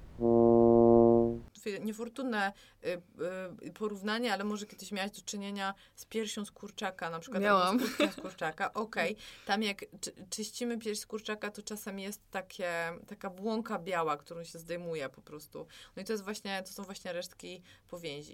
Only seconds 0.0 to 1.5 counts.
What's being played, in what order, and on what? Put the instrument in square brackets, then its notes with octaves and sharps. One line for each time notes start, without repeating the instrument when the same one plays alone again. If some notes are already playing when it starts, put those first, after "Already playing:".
[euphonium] A#2